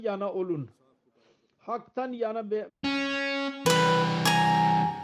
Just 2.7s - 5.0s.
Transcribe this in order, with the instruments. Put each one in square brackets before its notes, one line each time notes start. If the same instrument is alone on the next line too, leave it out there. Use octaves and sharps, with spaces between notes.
[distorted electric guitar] C#4
[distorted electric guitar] E3 G3 [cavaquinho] B4 B5
[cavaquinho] G#5 A#5